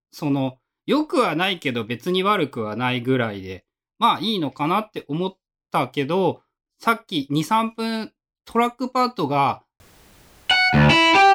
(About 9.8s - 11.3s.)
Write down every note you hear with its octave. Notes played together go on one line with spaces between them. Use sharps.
F#5
D2
E4
G4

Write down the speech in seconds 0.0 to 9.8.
その、良くはないけど別に悪くはないぐらいで、まあいいのかなって思ったけど、さっき2、3分 トラックパッドが